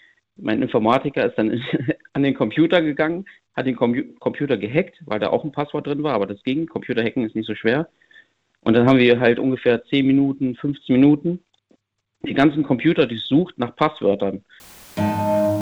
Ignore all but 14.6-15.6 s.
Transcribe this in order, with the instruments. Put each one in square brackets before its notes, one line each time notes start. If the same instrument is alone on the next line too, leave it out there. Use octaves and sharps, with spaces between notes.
[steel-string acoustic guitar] G#2 D#4 A5